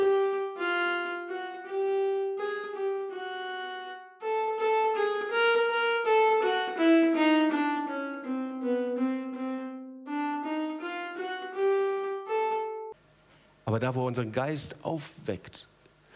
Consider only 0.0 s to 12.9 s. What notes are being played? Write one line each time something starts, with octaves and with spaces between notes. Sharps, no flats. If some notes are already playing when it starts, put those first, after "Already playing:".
Already playing: G4
F4
F#4
G4
G#4
G4
F#4
A4
A4
G#4
A#4
A#4
A4
F#4
E4
D#4
D4
C#4
C4
B3
C4
C4
D4
D#4
F4
F#4
G4
A4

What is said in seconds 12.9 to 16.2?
Aber da, wo er unseren Geist aufweckt